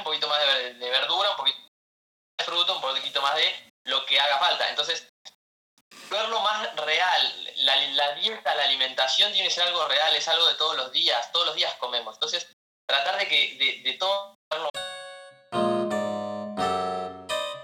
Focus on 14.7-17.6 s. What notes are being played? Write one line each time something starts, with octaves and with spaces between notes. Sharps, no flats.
C#5 F#5
A#2 F3 G#3
G#2 D5
F#2 F#3 G4 A4
C5 D5 D#5 B5